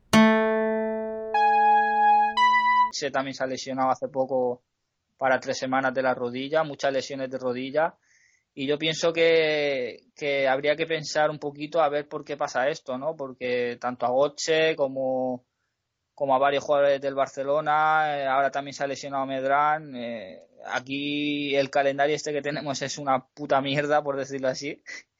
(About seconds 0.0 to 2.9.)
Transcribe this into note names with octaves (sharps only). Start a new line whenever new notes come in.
A3
G#5
B5